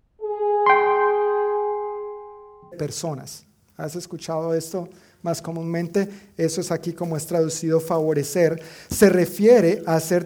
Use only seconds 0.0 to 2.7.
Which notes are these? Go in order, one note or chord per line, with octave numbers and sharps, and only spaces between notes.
G#4
G5 C6